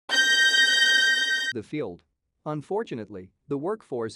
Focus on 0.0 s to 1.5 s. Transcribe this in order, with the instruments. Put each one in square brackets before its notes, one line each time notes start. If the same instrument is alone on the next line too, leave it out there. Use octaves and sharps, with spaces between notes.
[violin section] G6 A#6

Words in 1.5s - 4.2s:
the field. Unfortunately, the workforce